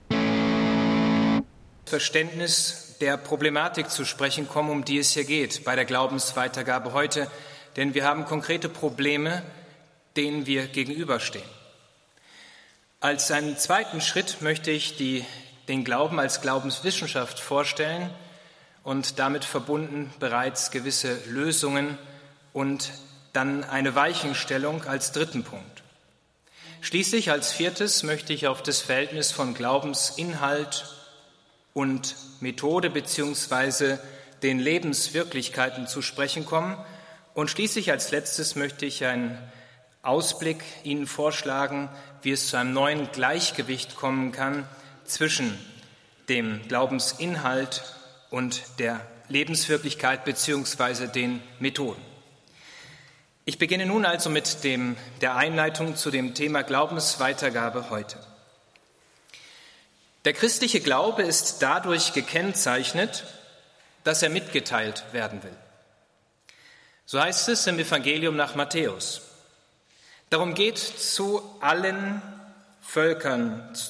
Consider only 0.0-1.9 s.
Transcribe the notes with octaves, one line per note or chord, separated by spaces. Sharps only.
A3 C#4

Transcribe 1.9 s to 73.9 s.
Verständnis der Problematik zu sprechen kommen, um die es hier geht bei der Glaubensweitergabe heute, denn wir haben konkrete Probleme, denen wir gegenüberstehen. Als einen zweiten Schritt möchte ich die, den Glauben als Glaubenswissenschaft vorstellen und damit verbunden bereits gewisse Lösungen und dann eine Weichenstellung als dritten Punkt. Schließlich als viertes möchte ich auf das Verhältnis von Glaubensinhalt und Methode beziehungsweise den Lebenswirklichkeiten zu sprechen kommen. Und schließlich als letztes möchte ich ein Ausblick Ihnen vorschlagen, wie es zu einem neuen Gleichgewicht kommen kann zwischen dem Glaubensinhalt und der Lebenswirklichkeit beziehungsweise den Methoden. Ich beginne nun also mit dem, der Einleitung zu dem Thema Glaubensweitergabe heute. Der christliche Glaube ist dadurch gekennzeichnet, dass er mitgeteilt werden will. So heißt es im Evangelium nach Matthäus. Darum geht zu allen Völkern